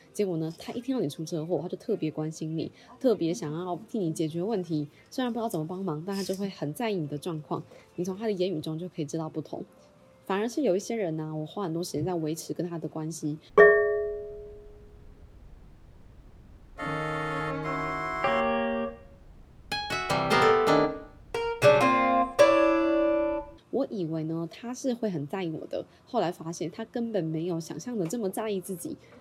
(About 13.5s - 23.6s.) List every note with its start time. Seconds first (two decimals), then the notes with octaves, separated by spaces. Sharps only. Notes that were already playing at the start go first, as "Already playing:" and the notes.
13.58 G#4 D5 E5
16.78 D#3 C#4 A4 D#5 F5
17.64 E4 F#4 C6
18.24 A#3 G4 C#5
19.72 G#5
19.90 F#4 E5
20.09 C3 E3 G3
20.30 A#2 B3 G4 A#4 C5 A5
20.42 A3 A4
20.67 D#3 C#4 D4 E4
21.34 A#4
21.62 C#3 F#3 G3 D4
21.81 A#3 C4 F4
22.39 D4 E4 C#5 D5